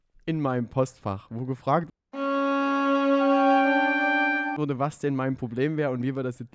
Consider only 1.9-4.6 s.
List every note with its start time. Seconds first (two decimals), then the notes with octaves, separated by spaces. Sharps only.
2.15 C#4
3.21 G5
3.67 D4